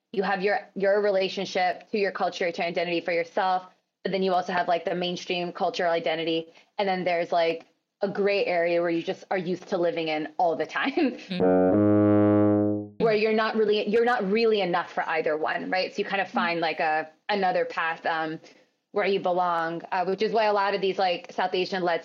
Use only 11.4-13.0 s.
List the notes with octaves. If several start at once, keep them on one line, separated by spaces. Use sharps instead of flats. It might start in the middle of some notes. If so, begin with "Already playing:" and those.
Already playing: F#2
G#2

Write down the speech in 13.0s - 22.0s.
where you're not really you're not really enough for either one, right? So you kind of find mm. like a another path. Um, where you belong, uh, which is why a lot of these like South Asian led